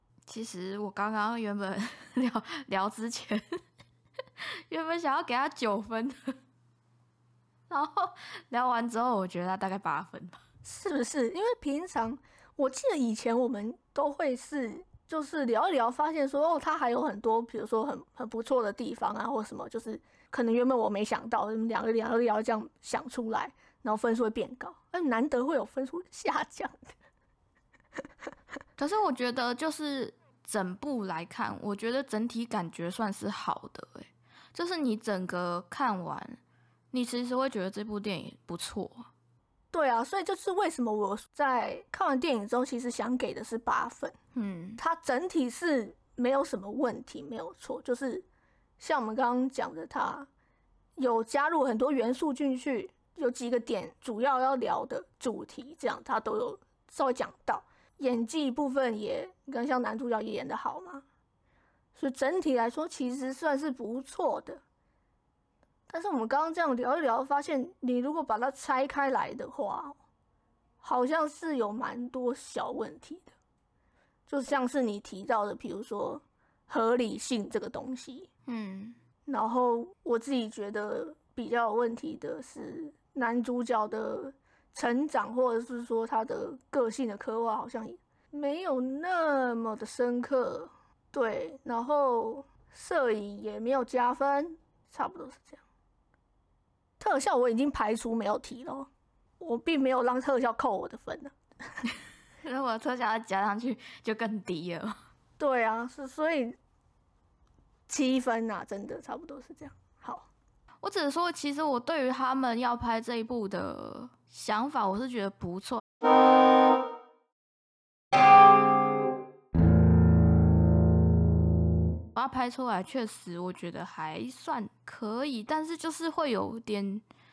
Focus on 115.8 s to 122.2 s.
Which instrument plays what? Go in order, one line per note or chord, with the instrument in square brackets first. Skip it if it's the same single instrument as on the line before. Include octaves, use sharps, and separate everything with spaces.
[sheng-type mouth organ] B3 C4 D#4 A#4
[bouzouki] D3 G#3 C4 G4
[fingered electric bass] E2 A2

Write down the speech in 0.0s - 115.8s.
其实我刚刚原本聊聊之前，原本想要给他九分的，然后聊完之后，我觉得他大概八分吧。是不是？因为平常我记得以前我们都会是。就是聊一聊，发现说哦，他还有很多，比如说很很不错的地方啊，或什么，就是可能原本我没想到，两个聊一聊这样想出来，然后分数会变高，哎，难得会有分数下降的。可是我觉得，就是整部来看，我觉得整体感觉算是好的，哎，就是你整个看完，你其实会觉得这部电影不错。对啊，所以就是为什么我在看完电影之后，其实想给的是八分。嗯，它整体是没有什么问题，没有错。就是像我们刚刚讲的，它有加入很多元素进去，有几个点主要要聊的主题，这样它都有稍微讲到。演技部分也，你看像男主角也演的好嘛，所以整体来说其实算是不错的。但是我们刚刚这样聊一聊，发现你如果把它拆开来的话，好像是有蛮多小问题的，就像是你提到的，比如说合理性这个东西，嗯，然后我自己觉得比较有问题的是男主角的成长，或者是说他的个性的刻画，好像也没有那么的深刻，对，然后摄影也没有加分，差不多是这样。特效我已经排除没有提了，我并没有让特效扣我的分呢。如果特效要加上去，就更低了。对啊，是所以七分呐、真的差不多是这样。好，我只是说，其实我对于他们要拍这一部的想法，我是觉得不错。